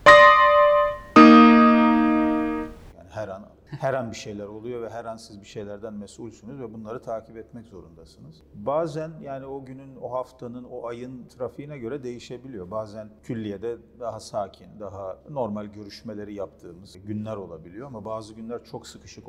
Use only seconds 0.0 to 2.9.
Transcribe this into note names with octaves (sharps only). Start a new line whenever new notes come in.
D5 C6 D#6 A#6
A#3 D#4 D#6